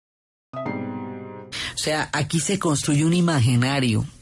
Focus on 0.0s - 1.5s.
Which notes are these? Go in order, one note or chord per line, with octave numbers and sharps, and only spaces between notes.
C3 E5 D#6
G#2 B2 G3 C7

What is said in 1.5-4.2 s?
O sea, aquí se construye un imaginario,